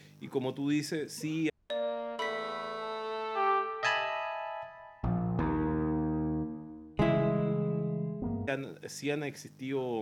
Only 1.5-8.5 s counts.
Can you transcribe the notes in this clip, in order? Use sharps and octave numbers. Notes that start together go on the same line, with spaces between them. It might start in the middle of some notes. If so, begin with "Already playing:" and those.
A#3 D5
E2 A3 B5 B6
A4
G4
D#5 E5 G#5 A5 B5
A#1
D#2
C#3 E3 G3 G#3 E4
G2 A#3 B3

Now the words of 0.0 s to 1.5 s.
y como tú dices, sí